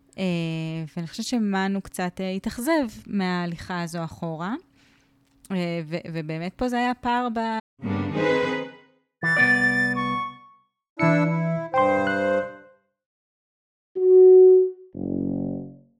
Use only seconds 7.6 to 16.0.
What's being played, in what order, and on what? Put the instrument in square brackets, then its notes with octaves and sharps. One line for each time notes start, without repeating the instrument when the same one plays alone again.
[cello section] G2 C#3 G3 A#3 B3 D4
D#3 C4 D#4 G#4 B4 C5
[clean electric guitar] E3 [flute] A6
[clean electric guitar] C2 B3 D5
[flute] C#6
[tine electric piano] E3 C#7 [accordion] D4 E4 E6
[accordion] E4
[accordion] G2 C5 [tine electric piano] G5 C6
[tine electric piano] F#6
[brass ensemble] F#4
F#1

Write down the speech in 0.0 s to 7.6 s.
אה, ואני חושבת שמנו קצת אה, התאכזב מההליכה הזו אחורה, אה, ובאמת פה זה היה פער